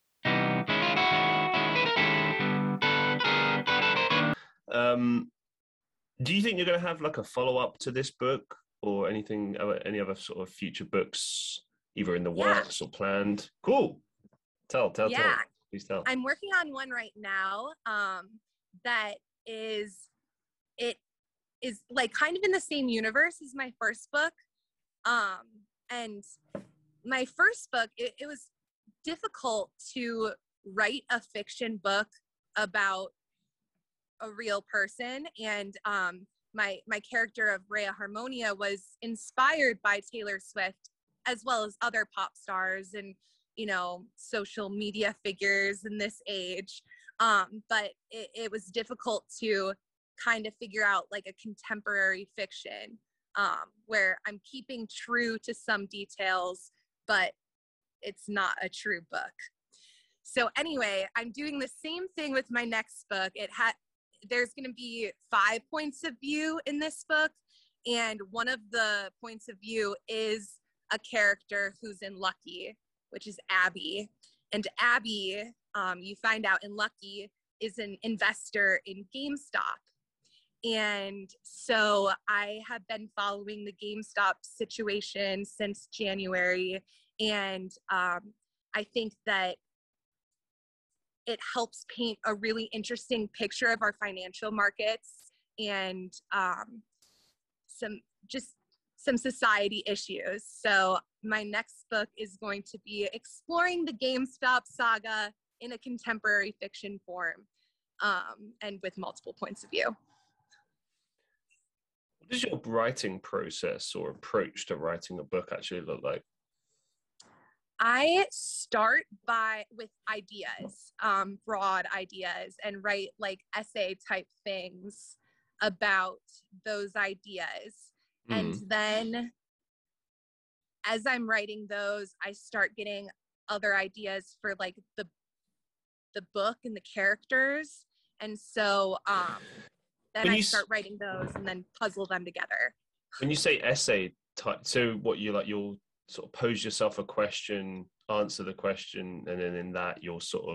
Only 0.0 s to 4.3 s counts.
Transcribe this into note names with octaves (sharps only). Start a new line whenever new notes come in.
C3 E3 G3 B3 D#4
D#3 G#3 C#4 E4
F4
E4 F#4
D#3 G#3 C#4 E4
D#3 G#3 C#4 E4
B4
A#4
D#3 G#3 C#4 E4 G4 A4
D3 G3 B3
D3 G3 B3 A4 B4
B4
D3 G3 B3 G#4 A#4
D3 G3 B3 A4 B4
A4 B4
A#4 C5
D#3 G3 A#3 D4 B4 C#5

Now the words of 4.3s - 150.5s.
Um, do you think you're going to have like a follow up to this book or anything, any other sort of future books, either in the yeah. works or planned? Cool. Tell, tell, yeah. tell. Please tell. I'm working on one right now um, that is, it is like kind of in the same universe as my first book. Um, and my first book, it, it was difficult to write a fiction book about a real person and um, my my character of Rhea Harmonia was inspired by Taylor Swift as well as other pop stars and you know social media figures in this age um, but it, it, was difficult to kind of figure out like a contemporary fiction um, where i'm keeping true to some details but it's not a true book. So anyway i'm doing the same thing with my next book. It had there's going to be five points of view in this book and one of the points of view is a character who's in lucky which is abby. And abby um, you find out in lucky is an investor in gamestop. And so i have been following the gamestop situation since january. And um, i think that it helps paint a really interesting picture of our financial markets and um, some just some society issues. So my next book is going to be exploring the GameStop saga in a contemporary fiction form um, and with multiple points of view. What does your writing process or approach to writing a book actually look like? I start by with ideas, um, broad ideas, and write like essay type things about those ideas. Mm. And hmm. then as I'm writing those, I start getting other ideas for like the the book and the characters. And so um then when I start writing those and then puzzle them together. When you say essay type, so what you like you'll sort of pose yourself a question, answer the question, and then in that you'll sort